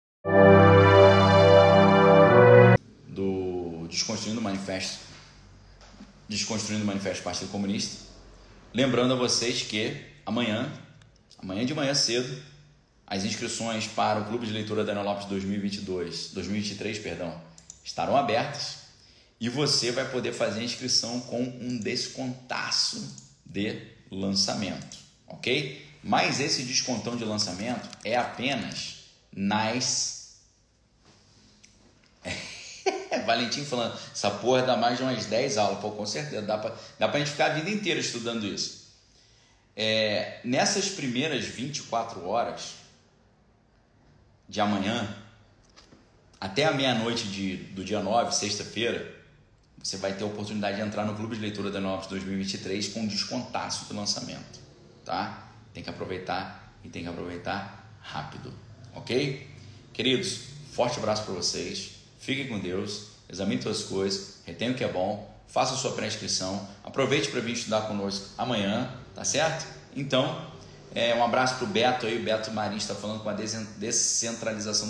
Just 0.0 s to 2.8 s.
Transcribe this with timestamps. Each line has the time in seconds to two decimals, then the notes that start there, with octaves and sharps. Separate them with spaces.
0.24 G2 E3 G3 D5
0.73 D5
2.23 A#2 F#3 B4